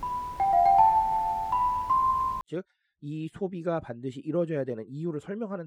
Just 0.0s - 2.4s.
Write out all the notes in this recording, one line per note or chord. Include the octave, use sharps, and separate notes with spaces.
B5
G5
F5
G5
A5
B5
C6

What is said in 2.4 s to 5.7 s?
즉이 소비가 반드시 이루어져야 되는 이유를 설명하는